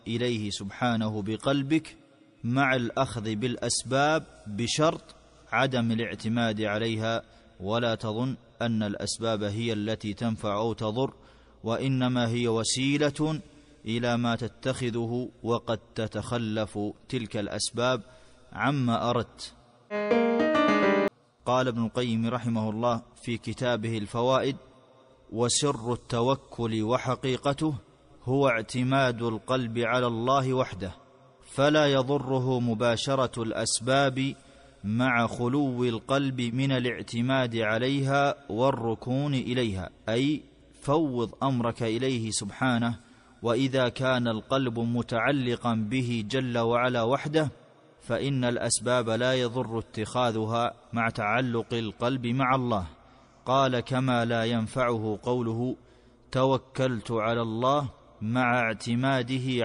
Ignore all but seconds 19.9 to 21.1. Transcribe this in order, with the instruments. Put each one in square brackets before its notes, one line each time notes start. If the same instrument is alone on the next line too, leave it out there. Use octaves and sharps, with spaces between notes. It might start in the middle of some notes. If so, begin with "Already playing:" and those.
Already playing: [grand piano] G#3
A#3
D#4
D4
G#3
G3